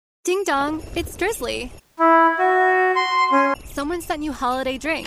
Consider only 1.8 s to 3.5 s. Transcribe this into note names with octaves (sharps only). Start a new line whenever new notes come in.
E4
F#4
C6
C#4